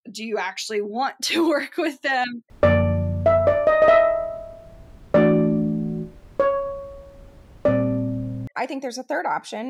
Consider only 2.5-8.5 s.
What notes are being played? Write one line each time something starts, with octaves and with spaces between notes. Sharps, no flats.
F#2 D3 F3 A#3 D5
E5
D5
D#5
D#5
E5
E3 A3 D4 F#4 D5
C#5
A#2 G3 C4 D5